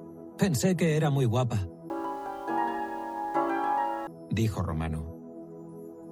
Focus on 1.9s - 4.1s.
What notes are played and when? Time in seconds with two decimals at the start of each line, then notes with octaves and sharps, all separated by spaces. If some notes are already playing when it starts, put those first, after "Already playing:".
Already playing: G3 C#4 E4
2.04 B5
2.26 G5
2.48 G3 A#3 E4 G#5
2.58 A#5
2.67 G#5
3.34 G3 C#4 E4
3.49 G5
3.64 G#5
3.77 A#5